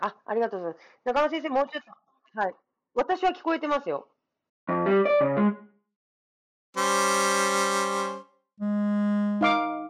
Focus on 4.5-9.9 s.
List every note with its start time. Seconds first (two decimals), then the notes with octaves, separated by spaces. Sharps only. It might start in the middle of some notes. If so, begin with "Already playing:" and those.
4.69 F2
4.86 G3
5.05 D5
5.21 C#3
5.37 G#3
6.77 G3 C#4 C5
8.60 G#3
9.41 D#4 F5 D6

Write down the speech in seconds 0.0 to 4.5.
あ、ありがとうございます。中村先生、もうちょっと。はい。私は聞こえてますよ。